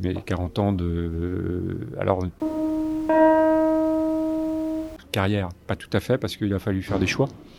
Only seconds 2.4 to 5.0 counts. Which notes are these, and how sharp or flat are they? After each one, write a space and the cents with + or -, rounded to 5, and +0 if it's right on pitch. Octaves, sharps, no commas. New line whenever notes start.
D#4 +10
D#4 +30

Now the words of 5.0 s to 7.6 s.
carrière, pas tout à fait, parce qu'il a fallu faire des choix.